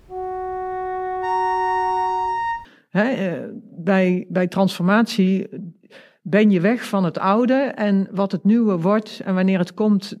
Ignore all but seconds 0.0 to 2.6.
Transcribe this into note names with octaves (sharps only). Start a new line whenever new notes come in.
F#4
A#5